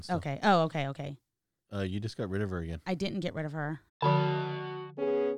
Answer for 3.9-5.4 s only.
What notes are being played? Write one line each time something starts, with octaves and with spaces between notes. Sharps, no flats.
D3 F3 F#4 A5
B3 C#4 G#4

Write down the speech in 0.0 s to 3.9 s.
Still. Okay. Oh, okay, okay. Uh, you just got rid of her again. I didn't get rid of her.